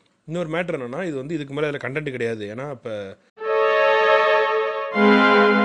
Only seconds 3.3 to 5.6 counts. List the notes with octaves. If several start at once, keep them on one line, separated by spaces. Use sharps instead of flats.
A4 C#5 D#5
G#3 C4 B4 F5 C6